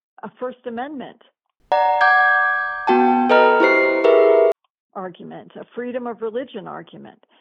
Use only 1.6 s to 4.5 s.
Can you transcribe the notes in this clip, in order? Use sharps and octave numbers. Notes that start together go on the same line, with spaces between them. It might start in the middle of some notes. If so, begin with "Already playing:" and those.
D5 F#5 A#5
F#5 D6 G6 G#6
B3 F#4 G5 A5
A4 B4 D#5 A#5 F6
E4 G4 C5 C7
G4 G#4 A#4 B4 E5